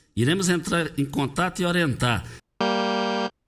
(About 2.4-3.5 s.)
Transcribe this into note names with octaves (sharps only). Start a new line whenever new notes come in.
G3 A#3 G6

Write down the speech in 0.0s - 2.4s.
Iremos entrar em contato e orientar.